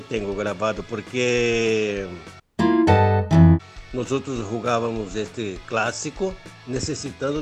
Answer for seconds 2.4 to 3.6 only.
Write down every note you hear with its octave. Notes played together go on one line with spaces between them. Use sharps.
A#3 E4 F4
G2 A4 B4 D#5 F#5 A5
F2 G#2 E3